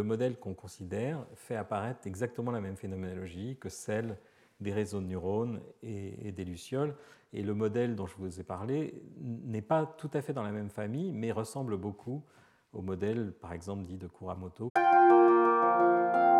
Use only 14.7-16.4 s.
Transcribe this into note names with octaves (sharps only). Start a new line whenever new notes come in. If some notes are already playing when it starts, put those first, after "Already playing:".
F4 G5
F4
A#3
A#3
A#3
F3
F3
F4
C4 F5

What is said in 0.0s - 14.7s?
modèle qu'on considère fait apparaître exactement la même phénoménologie que celle des réseaux de neurones et, des lucioles. Et le modèle dont je vous ai parlé n'est pas tout à fait dans la même famille, mais ressemble beaucoup au modèle, par exemple, dit de Kuramoto,